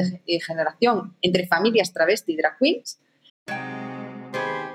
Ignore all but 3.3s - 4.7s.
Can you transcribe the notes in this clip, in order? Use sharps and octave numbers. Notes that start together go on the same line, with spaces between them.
C3 F#3 G#3 D#4 G5
D#3 B3 G4 G#4 C5